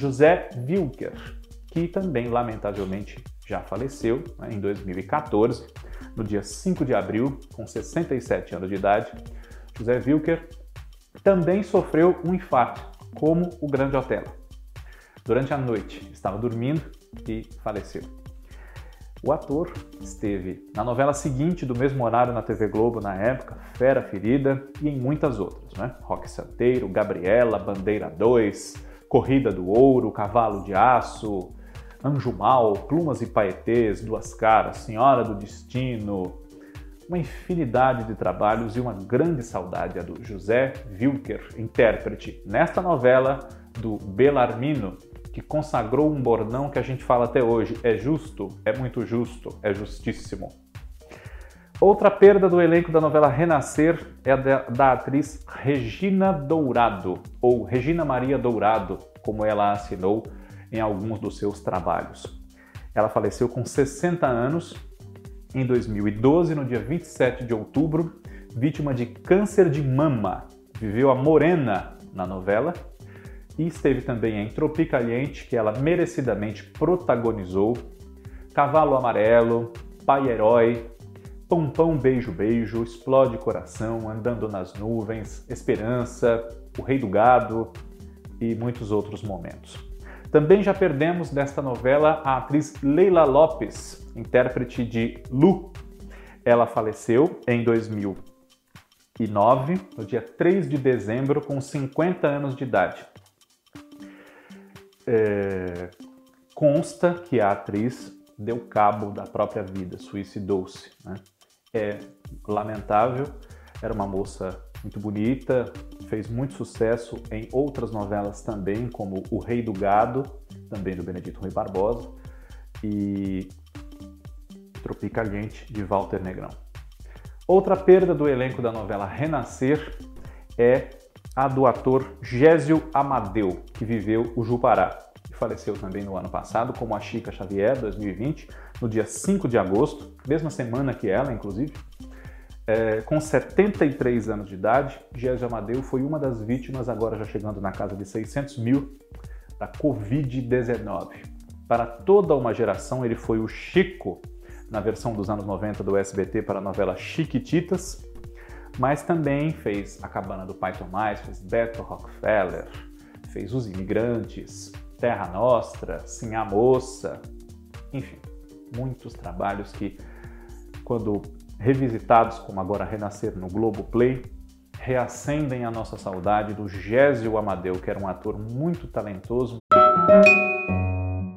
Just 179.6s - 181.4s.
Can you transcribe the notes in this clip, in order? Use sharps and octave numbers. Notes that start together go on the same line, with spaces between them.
F#4 D#5 E6
F3
G3 D#5
F#4 D#7
F#2